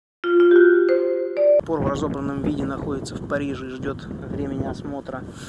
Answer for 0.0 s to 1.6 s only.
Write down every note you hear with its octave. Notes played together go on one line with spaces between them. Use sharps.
F4
F4
G4
F#4
C5
D5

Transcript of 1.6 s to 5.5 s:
пор в разобранном виде находится в Париже и ждет времени осмотра,